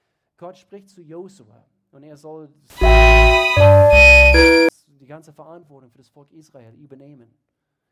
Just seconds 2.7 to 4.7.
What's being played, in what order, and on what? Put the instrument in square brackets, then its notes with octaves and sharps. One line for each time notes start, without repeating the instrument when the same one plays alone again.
[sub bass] A1 [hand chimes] F#4 E5 G5 [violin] B5 D#6
[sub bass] G2 [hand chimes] D5 A5
[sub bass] C2 [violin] D#7
[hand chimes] E4 B4 G#6 [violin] D7